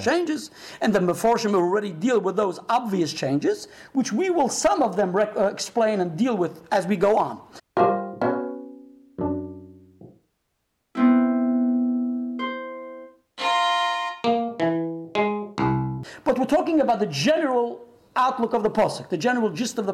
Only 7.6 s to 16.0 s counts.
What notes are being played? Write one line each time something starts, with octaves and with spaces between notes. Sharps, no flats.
G3 F4 G4 A#4 C5
B3 C#4 F#4 C#5
F#2 D4
B3 C4 E4
C5
F4 A#5
A#3
E3
G#3
C2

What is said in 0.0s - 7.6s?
changes, and the Meforshim will already deal with those obvious changes, which we will some of them rec- uh, explain and deal with as we go on.